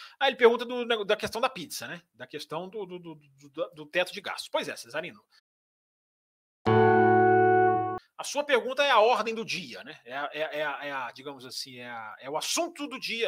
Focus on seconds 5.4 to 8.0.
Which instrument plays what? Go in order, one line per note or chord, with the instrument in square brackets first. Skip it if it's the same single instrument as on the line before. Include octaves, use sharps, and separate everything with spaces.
[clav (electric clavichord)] A2 [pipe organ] F#4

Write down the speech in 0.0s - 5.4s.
Aí ele pergunta do, da questão da pizza, né? Da questão do, do, do, do, teto de gastos. Pois é, Cesarino.